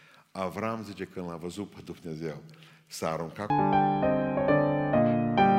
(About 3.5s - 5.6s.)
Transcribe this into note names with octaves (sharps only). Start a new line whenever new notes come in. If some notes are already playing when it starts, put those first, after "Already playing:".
Already playing: D3 G#5 A5
G3
G5
C4 D#5
C#5
D3 D5
A#2 D#5
G3 G5